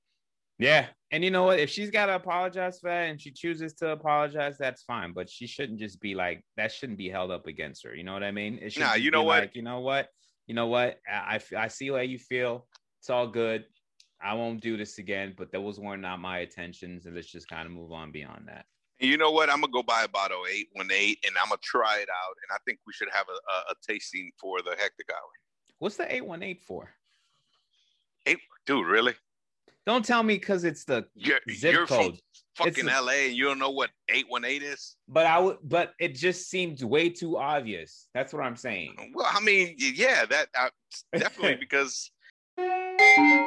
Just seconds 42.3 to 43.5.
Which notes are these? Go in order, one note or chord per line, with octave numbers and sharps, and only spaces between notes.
F#4
G#4 G5 C7 D7
D4 A#5
C#4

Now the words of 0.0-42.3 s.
Yeah. And you know what? If she's got to apologize for that and she chooses to apologize, that's fine. But she shouldn't just be like, that shouldn't be held up against her. You know what I mean? It Nah, you know what? Like, you know what? You know what? I, I, I see how you feel. It's all good. I won't do this again, but those were not my intentions. And let's just kind of move on beyond that. You know what? I'm gonna go buy a bottle 818 and I'm gonna try it out. And I think we should have a, a, a tasting for the hectic hour. What's the 818 for? Eight, dude, really? Don't tell me because it's the You're, zip you're code. from fucking a- LA and you don't know what 818 is? But I would, but it just seemed way too obvious. That's what I'm saying. Well, I mean, yeah, that uh, definitely because